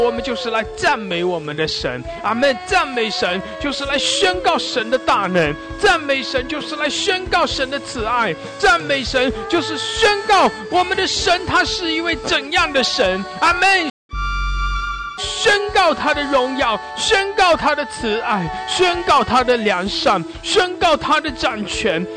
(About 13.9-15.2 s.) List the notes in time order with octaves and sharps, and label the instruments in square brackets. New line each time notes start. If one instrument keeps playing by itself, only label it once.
[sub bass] F#1 [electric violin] D6 F6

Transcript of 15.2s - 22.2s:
宣告他的荣耀，宣告他的慈爱，宣告他的良善，宣告他的掌权。